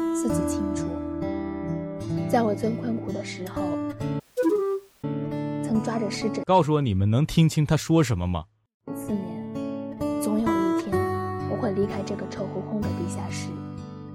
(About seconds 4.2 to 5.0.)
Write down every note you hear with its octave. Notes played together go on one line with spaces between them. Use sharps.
B4
E4
G#4
G4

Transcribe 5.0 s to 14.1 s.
曾抓着湿疹，告诉我你们能听清他说什么吗？四年，总有一天我会离开这个臭烘烘的地下室，